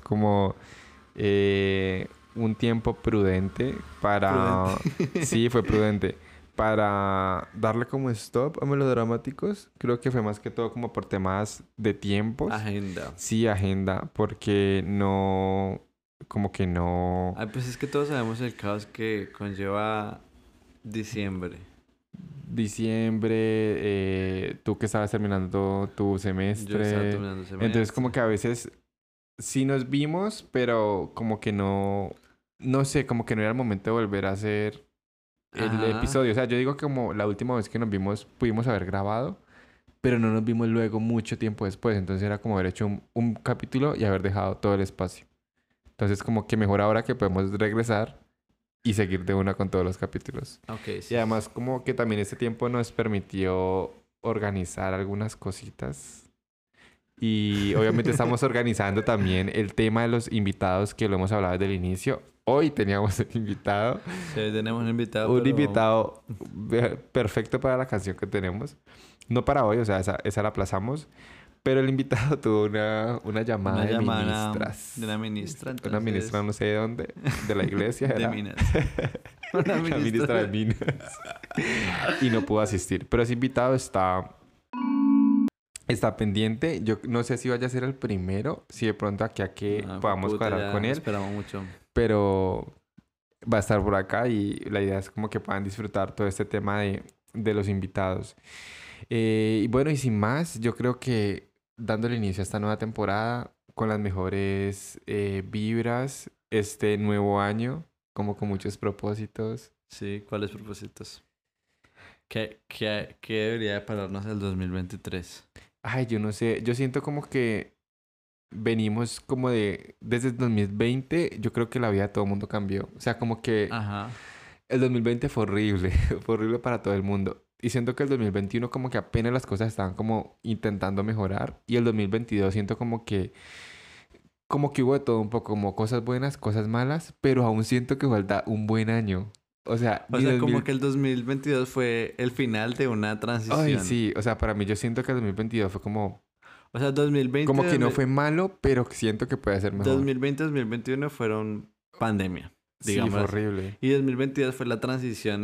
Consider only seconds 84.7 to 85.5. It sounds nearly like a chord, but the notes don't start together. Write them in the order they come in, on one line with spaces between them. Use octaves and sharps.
B3 C#4 A3